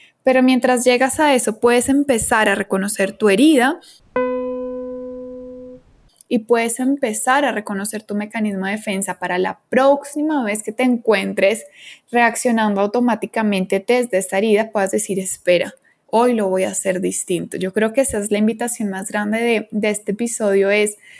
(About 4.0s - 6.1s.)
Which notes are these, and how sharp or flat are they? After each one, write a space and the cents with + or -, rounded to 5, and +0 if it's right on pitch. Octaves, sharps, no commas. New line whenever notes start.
C4 -45 B4 +30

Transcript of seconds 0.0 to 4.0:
Pero mientras llegas a eso, puedes empezar a reconocer tu herida